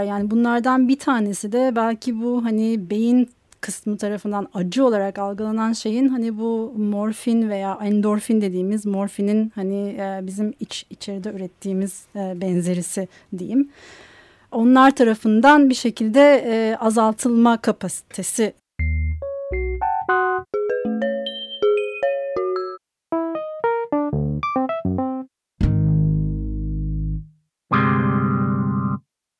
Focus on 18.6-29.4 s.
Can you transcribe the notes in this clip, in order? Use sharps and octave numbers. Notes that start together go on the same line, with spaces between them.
D#2 C7
C#5
B1 F#4 C7
F#5 G5 A5
F#4 F#5 C6 D#6 F#6
G#4
B4
A3
C#5
G7
G#4
D#7
C#5
F#4
E6
E4
D#5
A#4
D4
D2
D6
C4
E5
F#2
C4
G#1 D#3
D2 G2 C3 G3 G#3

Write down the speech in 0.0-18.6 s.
Yani bunlardan bir tanesi de belki bu hani beyin kısmı tarafından acı olarak algılanan şeyin hani bu morfin veya endorfin dediğimiz morfinin hani e, bizim iç içeride ürettiğimiz e, benzerisi diyeyim. Onlar tarafından bir şekilde e, azaltılma kapasitesi